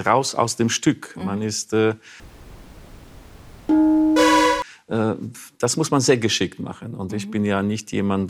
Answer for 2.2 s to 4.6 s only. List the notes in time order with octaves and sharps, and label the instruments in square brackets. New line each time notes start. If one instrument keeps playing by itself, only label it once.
[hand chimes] D#4
[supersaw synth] B4 C#5 B5